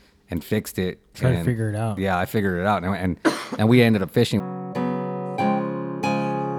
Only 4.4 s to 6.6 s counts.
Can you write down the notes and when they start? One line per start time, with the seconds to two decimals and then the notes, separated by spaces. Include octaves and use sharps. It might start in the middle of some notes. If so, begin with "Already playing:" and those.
Already playing: C#3 F#3 B3
4.75 C#3 F#3 B3
5.38 C#3 F3 G#3 G5
6.03 C#3 F3 G#3 G#5